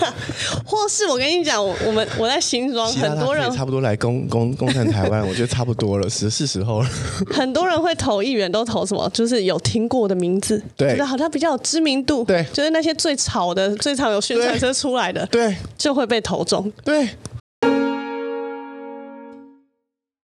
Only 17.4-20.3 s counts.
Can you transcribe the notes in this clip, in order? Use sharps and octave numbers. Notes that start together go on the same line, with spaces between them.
A#3 C#4 A#4